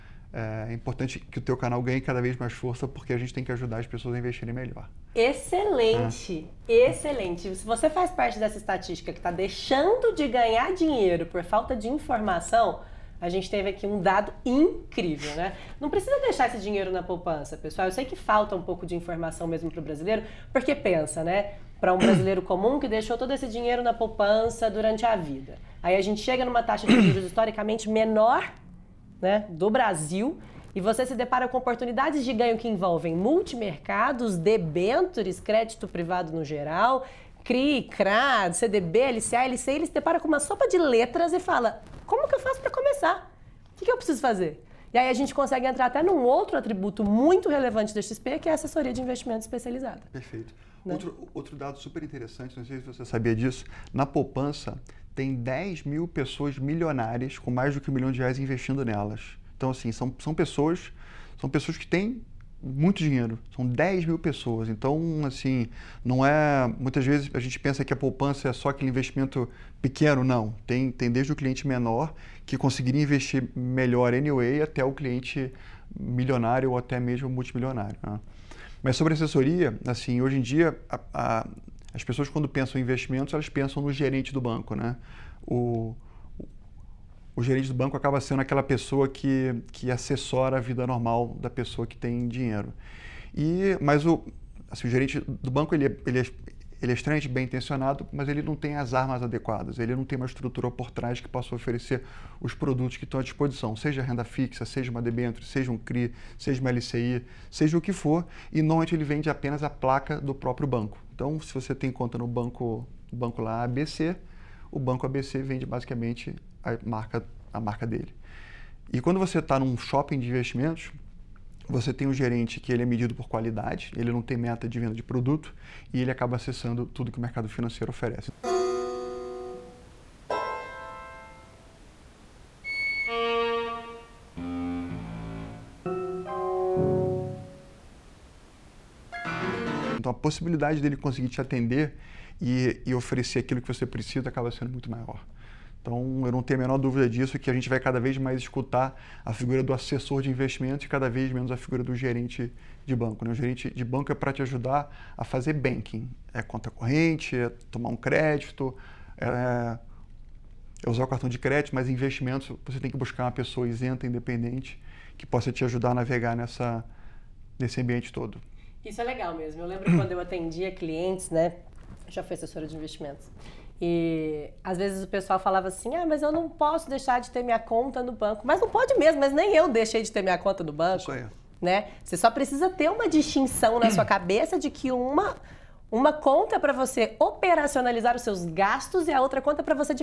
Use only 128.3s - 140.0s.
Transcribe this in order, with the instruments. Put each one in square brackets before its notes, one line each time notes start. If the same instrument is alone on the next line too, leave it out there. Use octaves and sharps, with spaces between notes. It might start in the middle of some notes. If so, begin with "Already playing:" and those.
[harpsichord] B3 F4 F#4
[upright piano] B4 C5 E5 A5
[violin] C#7
A#3
[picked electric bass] F2
A1
[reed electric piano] F3 F#4 E6
[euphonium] F#3 [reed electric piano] D#5 G5 C6
[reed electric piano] E2 G#2 C#3
[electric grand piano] F5 G#6 C7
B1 E3 E6 F#6 D7
G2 A#2 F#3
A#3 A#4
A1 D3 E4 A5 A#5
C3 D#3 A3 A#3 A4 C5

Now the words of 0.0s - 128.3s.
é importante que o teu canal ganhe cada vez mais força porque a gente tem que ajudar as pessoas a investirem melhor. Excelente, é. excelente. Se você faz parte dessa estatística que está deixando de ganhar dinheiro por falta de informação, a gente teve aqui um dado incrível, né? Não precisa deixar esse dinheiro na poupança, pessoal. Eu sei que falta um pouco de informação mesmo para o brasileiro, porque pensa, né? Para um brasileiro comum que deixou todo esse dinheiro na poupança durante a vida. Aí a gente chega numa taxa de juros historicamente menor né, do Brasil e você se depara com oportunidades de ganho que envolvem multimercados, debentures, crédito privado no geral, CRI, CRA, CDB, LCA, LCI, ele se depara com uma sopa de letras e fala: como que eu faço para começar? O que, que eu preciso fazer? E aí a gente consegue entrar até num outro atributo muito relevante da XP, que é a assessoria de investimento especializada. Perfeito. Né? Outro, outro dado super interessante, não sei se você sabia disso, na poupança tem 10 mil pessoas milionárias com mais do que um milhão de reais investindo nelas. Então, assim, são, são pessoas são pessoas que têm muito dinheiro. São 10 mil pessoas. Então, assim, não é. Muitas vezes a gente pensa que a poupança é só aquele investimento pequeno. Não. Tem, tem desde o cliente menor, que conseguiria investir melhor anyway, até o cliente milionário ou até mesmo multimilionário. Né? Mas sobre assessoria, assim, hoje em dia, a, a, as pessoas quando pensam em investimentos, elas pensam no gerente do banco, né? O, o gerente do banco acaba sendo aquela pessoa que, que assessora a vida normal da pessoa que tem dinheiro. E, mas o, assim, o gerente do banco ele, é, ele, é, ele é extremamente bem intencionado, mas ele não tem as armas adequadas, ele não tem uma estrutura por trás que possa oferecer os produtos que estão à disposição, seja renda fixa, seja uma debênture, seja um CRI, seja uma LCI, seja o que for, e normalmente ele vende apenas a placa do próprio banco. Então, se você tem conta no banco, banco lá ABC, o banco ABC vende basicamente a marca, a marca dele. E quando você está num shopping de investimentos, você tem um gerente que ele é medido por qualidade, ele não tem meta de venda de produto e ele acaba acessando tudo que o mercado financeiro oferece.